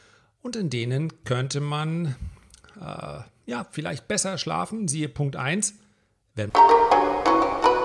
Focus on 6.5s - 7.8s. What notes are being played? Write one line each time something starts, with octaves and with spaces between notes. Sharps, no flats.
A3 G4 A#5
G4 A#4
D3 F#3 G#5
E3 F#3 C#4
G4
F#4 A#4 B4